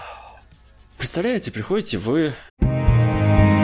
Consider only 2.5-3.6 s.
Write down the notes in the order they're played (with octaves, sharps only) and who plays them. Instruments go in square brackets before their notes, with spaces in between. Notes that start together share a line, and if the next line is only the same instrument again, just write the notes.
[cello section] F2 D#3 G#3 C4 D#4 [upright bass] C3
[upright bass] A#2
G#2
G2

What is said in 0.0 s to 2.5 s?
Представляете, приходите вы